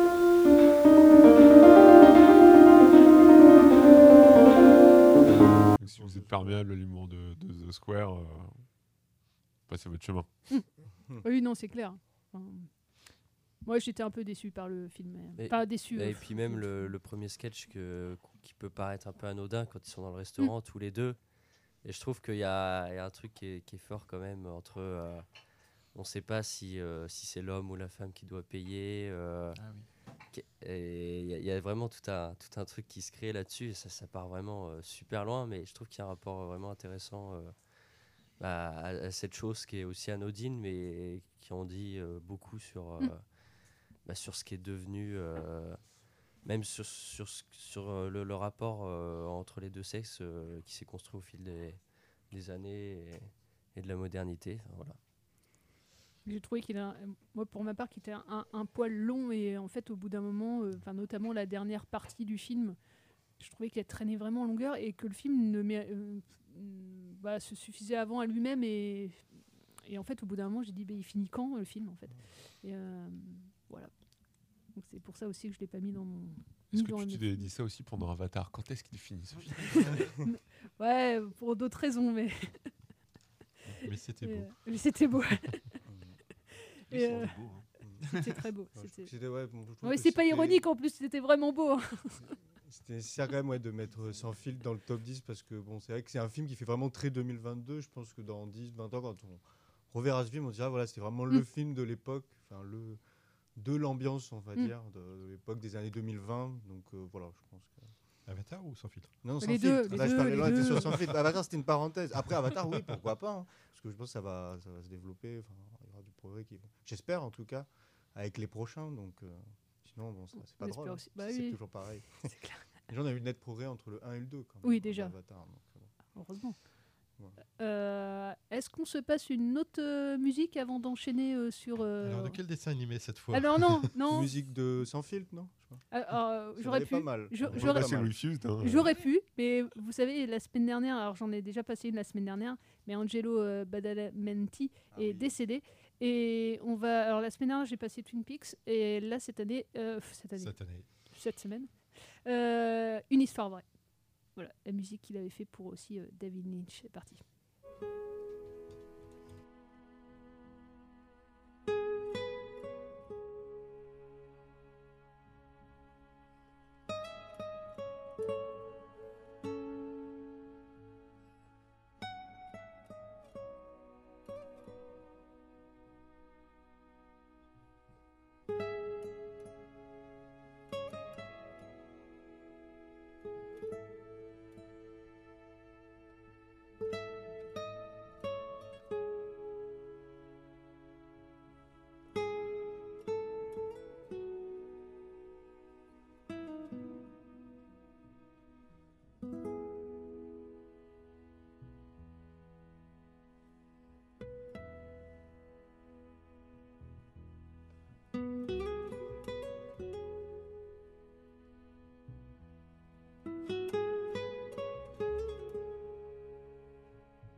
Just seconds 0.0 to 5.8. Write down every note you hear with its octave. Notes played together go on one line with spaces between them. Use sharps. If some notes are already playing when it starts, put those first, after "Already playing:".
Already playing: F4
D4
D#4
D#4
D4
A#3
D4
D#4
F4
G4
F4
D#4
F4
G4
F4
D#4
F4
C4
D#4
F4
F4
D#4
D4
D#4
D4
C4
D4
D4
C4
C4
A#3
C4
F4
D4
D3
G#2
G#2